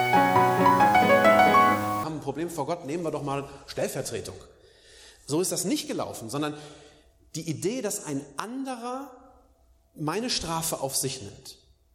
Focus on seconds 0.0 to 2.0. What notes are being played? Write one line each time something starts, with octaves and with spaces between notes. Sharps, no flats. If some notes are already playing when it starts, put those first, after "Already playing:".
Already playing: B2 F#5
F#3 C#4 G#5
B2 B5
F#3 C#4
B5
G#2 G#5
F#5
G#3 B3
C#5
G#2 E5
F#5
G#3 B3
C#6
G#2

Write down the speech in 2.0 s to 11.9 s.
haben ein Problem vor Gott, nehmen wir doch mal Stellvertretung. So ist das nicht gelaufen, sondern die Idee, dass ein anderer meine Strafe auf sich nimmt.